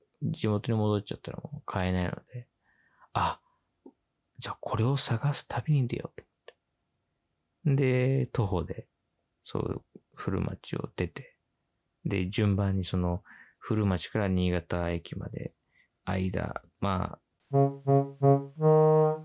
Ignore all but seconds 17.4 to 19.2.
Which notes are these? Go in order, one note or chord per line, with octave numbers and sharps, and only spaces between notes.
C#3
C#3
C#3
D#3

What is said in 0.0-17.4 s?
う地元に戻っちゃったらもう買えないので、あ、じゃあこれを探す旅に出ようと思って。で、徒歩で、そう、古町を出て、で、順番にその、古町から新潟駅まで、間、ま